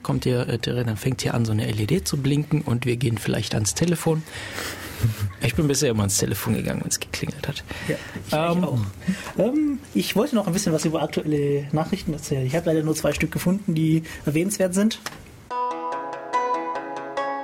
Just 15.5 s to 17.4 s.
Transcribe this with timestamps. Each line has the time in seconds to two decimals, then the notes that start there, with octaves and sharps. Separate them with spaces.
15.51 B3
15.71 E3
15.92 C#3
16.13 C#3
16.33 B3 B4
16.54 E3
16.75 C#3
16.96 C#3
17.17 C#4 C#5